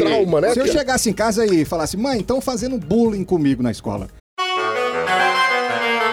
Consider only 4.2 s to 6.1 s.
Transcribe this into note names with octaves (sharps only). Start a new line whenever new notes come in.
F#4
A2
B3
E2
F#3
C4
C5
B3
A#2
A#3
A3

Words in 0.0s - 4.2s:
trauma, né? Se eu chegasse em casa e falasse, mãe, estão fazendo bullying comigo na escola.